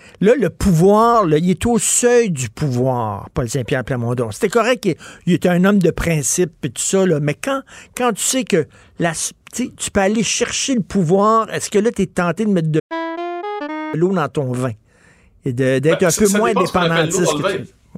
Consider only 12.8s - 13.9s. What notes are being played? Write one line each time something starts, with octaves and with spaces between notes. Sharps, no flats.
E4
F4
G#4
D4
D#4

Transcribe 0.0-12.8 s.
Là, le pouvoir, il est au seuil du pouvoir, Paul Saint-Pierre Plamondon. C'était correct qu'il était un homme de principe et tout ça, là, mais quand, quand tu sais que la, tu peux aller chercher le pouvoir, est-ce que là, tu es tenté de mettre de